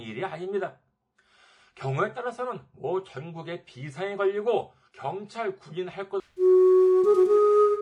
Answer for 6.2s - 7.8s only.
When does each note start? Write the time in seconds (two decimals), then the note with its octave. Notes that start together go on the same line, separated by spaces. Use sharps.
6.38 F#4
7.05 G#4
7.15 F#4
7.27 G#4